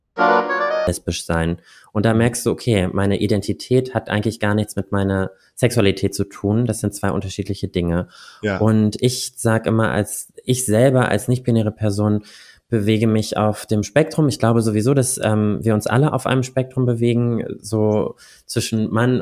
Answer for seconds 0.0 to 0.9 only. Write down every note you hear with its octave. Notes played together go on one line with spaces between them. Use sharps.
F#3 A#3 D4 F4 A#4
B4
C#5
D5
D#5